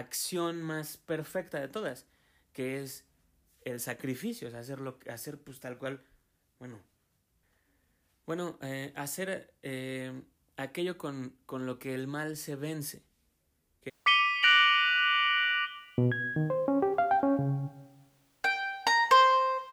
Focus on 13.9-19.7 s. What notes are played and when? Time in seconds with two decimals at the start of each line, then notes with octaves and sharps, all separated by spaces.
14.06 D6 B6 C#7 D#7 G7
14.43 F#6 A#6 D7 F7 F#7
15.98 B2
16.12 G#6
16.36 D#3
16.50 C5
16.68 C#4
16.82 G4
16.98 F5
17.11 G5
17.23 C#4
17.39 C#3
18.44 G5
18.87 A#5
19.11 C5